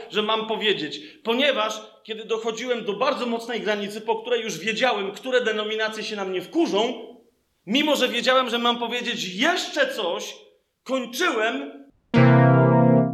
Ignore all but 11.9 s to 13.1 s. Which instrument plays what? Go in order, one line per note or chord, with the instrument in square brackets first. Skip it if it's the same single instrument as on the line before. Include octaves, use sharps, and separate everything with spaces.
[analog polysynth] C3 E3 A#3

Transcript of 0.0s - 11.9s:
że mam powiedzieć. Ponieważ, kiedy dochodziłem do bardzo mocnej granicy, po której już wiedziałem, które denominacje się na mnie wkurzą, mimo że wiedziałem, że mam powiedzieć jeszcze coś, kończyłem,